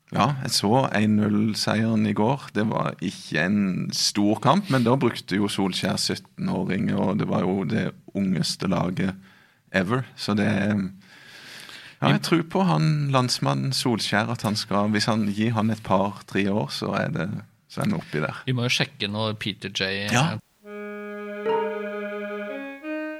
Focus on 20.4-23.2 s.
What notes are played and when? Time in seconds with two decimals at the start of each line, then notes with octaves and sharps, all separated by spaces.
20.63 G#3
21.46 A4 A#5
22.49 C#4
22.83 D#4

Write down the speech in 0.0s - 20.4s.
Ja, jeg så 1-0-seieren i går. Det var ikke en stor kamp, men da brukte jo Solskjær 17-åring, og det var jo det ungeste laget ever. Så det Ja, jeg tror på han landsmannen Solskjær, at han skal Hvis han gir han et par-tre år, så er det så er han oppi der. Vi må jo sjekke når Peter J Ja.